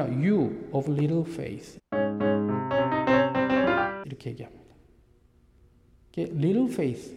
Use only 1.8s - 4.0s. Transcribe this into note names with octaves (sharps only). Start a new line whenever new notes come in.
G#2 C#4
G#2 C#4
C3
C#4
C3
D#4
C3 C4
C#4
G3 C4
C4
C#4
G3 F4
G4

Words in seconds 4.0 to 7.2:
이렇게 얘기합니다. 이게 little faith.